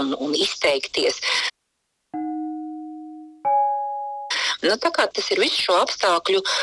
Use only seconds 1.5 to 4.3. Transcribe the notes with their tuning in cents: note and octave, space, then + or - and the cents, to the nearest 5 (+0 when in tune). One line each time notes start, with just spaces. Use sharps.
D#4 +0 F#5 -25
C#5 +25 G#5 -5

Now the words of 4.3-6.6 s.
Nu, tas ir visu šo apstākļu